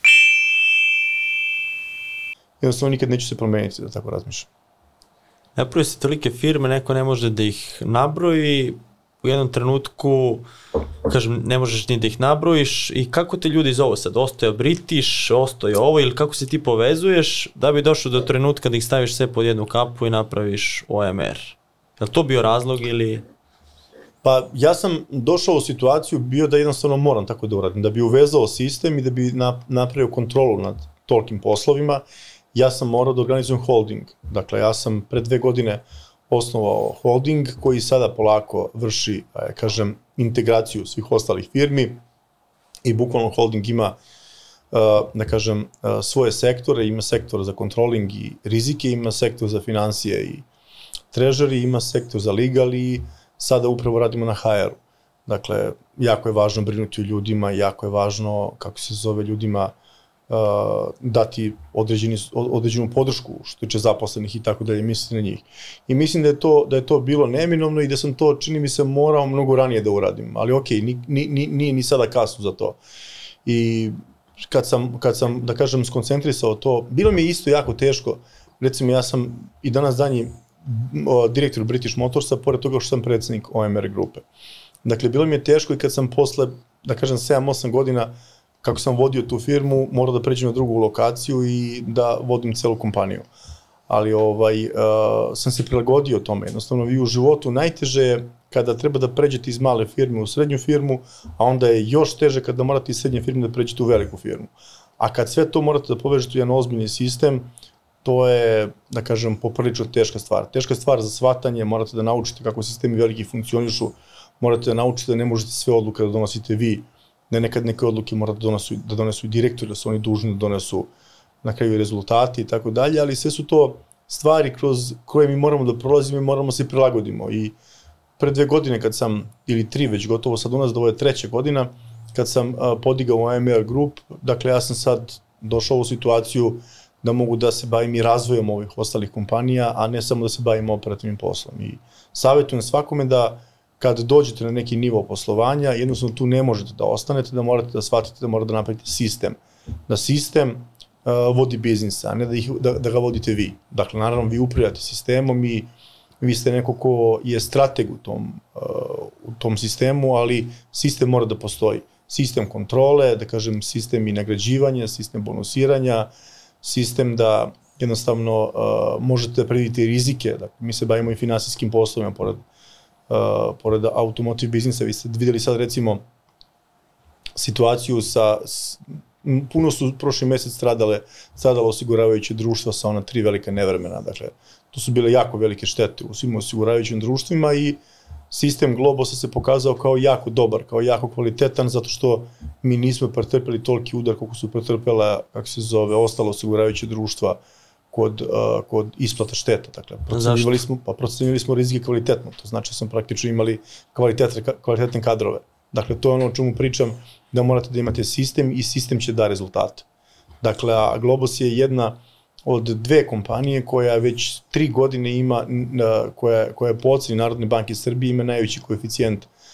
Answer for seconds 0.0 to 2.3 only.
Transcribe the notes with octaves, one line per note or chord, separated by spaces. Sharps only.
D7 E7 G7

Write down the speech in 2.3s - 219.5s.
jednostavno nikad neću se promeniti da tako razmišljam. Napravi se tolike firme, neko ne može da ih nabroji, u jednom trenutku, kažem, ne možeš ni da ih nabrojiš i kako te ljudi zovu sad? Ostoja British, ostoja ovo ili kako se ti povezuješ da bi došao do trenutka da ih staviš sve pod jednu kapu i napraviš OMR? Je li to bio razlog ili... Pa ja sam došao u situaciju bio da jednostavno moram tako da uradim, da bi uvezao sistem i da bi napravio kontrolu nad tolkim poslovima, ja sam morao da organizujem holding. Dakle, ja sam pre dve godine uh, osnovao holding koji sada polako vrši, ja kažem, integraciju svih ostalih firmi i bukvalno holding ima da kažem, svoje sektore, ima sektor za controlling i rizike, ima sektor za financije i treasury, ima sektor za legal i sada upravo radimo na HR-u. Dakle, jako je važno brinuti o ljudima, jako je važno, kako se zove, ljudima uh, dati određeni, određenu podršku što tiče zaposlenih i tako dalje, mislim na njih. I mislim da je to, da je to bilo neminovno i da sam to, čini mi se, morao mnogo ranije da uradim. Ali nije ni, ni, ni sada kasno za to. I kad sam, kad sam, da kažem, skoncentrisao to, bilo mi je isto jako teško. Recimo, ja sam i danas danji direktor British Motorsa, pored toga što sam predsednik OMR grupe. Dakle, bilo mi je teško i kad sam posle, da kažem, 7-8 godina, kako sam vodio tu firmu, morao da pređem na drugu lokaciju i da vodim celu kompaniju. Ali ovaj, uh, sam se prilagodio tome. Jednostavno, vi u životu najteže je kada treba da pređete iz male firme u srednju firmu, a onda je još teže kada morate iz srednje firme da pređete u veliku firmu. A kad sve to morate da povežete u jedan ozbiljni sistem, to je, da kažem, poprilično teška stvar. Teška stvar za shvatanje, morate da naučite kako sistemi veliki funkcionišu, morate da naučite da ne možete sve odluke da donosite vi, da nekad neke odluke morate da donesu, da donesu i direktori, da su oni dužni da donesu na kraju rezultati i tako dalje, ali sve su to stvari kroz koje mi moramo da prolazimo i moramo se prilagodimo. I pre dve godine kad sam, ili tri već gotovo sad u nas, da ovo je treća godina, kad sam podigao AMR Group, dakle ja sam sad došao u situaciju da mogu da se bavim i razvojom ovih ostalih kompanija, a ne samo da se bavim operativnim poslom. I savjetujem svakome da kad dođete na neki nivo poslovanja, jednostavno tu ne možete da ostanete, da morate da shvatite da morate da napravite sistem. Da sistem uh, vodi biznis, a ne da, ih, da, da ga vodite vi. Dakle, naravno, vi upravljate sistemom i vi ste neko ko je strateg u tom, uh, u tom sistemu, ali sistem mora da postoji. Sistem kontrole, da kažem, sistem i nagrađivanja, sistem bonusiranja, sistem da jednostavno uh, možete da predvidite rizike. Dakle, mi se bavimo i finansijskim poslovima, pored, uh, pored automotive biznisa. Vi ste videli sad recimo situaciju sa, s, puno su prošli mesec stradale, stradalo osiguravajuće društva sa ona tri velika nevremena. Dakle, to su bile jako velike štete u svim osiguravajućim društvima i sistem Globosa se pokazao kao jako dobar, kao jako kvalitetan, zato što mi nismo pretrpeli toliki udar koliko su pretrpela, kako se zove, ostalo osiguravajuće društva kod, uh, kod isplata šteta. Dakle, procenjivali smo, pa procenjivali smo rizike kvalitetno, to znači da smo praktično imali kvalitetne, kvalitetne kadrove. Dakle, to je ono o čemu pričam, da morate da imate sistem i sistem će da rezultate. Dakle, a Globos je jedna od dve kompanije koja već tri godine ima, koja, koja je po oceni Narodne banke Srbije ima najveći koeficijent